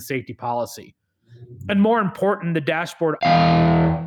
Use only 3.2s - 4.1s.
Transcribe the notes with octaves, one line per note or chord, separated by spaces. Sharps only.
E2 F5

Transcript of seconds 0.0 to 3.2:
the safety policy. And more important, the dashboard